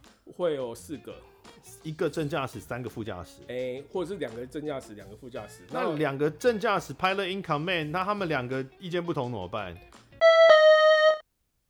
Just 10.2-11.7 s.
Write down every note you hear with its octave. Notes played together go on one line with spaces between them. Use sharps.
E5
D#5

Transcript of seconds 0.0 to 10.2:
会有四个。一个正驾驶，三个副驾驶，哎、欸，或者是两个正驾驶，两个副驾驶。那两个正驾驶 pilot in command，那他们两个意见不同怎么办？